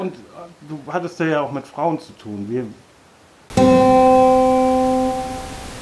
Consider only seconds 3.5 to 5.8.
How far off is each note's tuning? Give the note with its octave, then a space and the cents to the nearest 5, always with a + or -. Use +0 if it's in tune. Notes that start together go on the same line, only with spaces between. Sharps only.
C4 -25